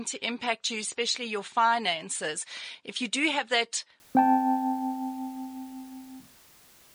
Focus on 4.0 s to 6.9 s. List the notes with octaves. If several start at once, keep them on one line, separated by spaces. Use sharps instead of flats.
C4 G5 A5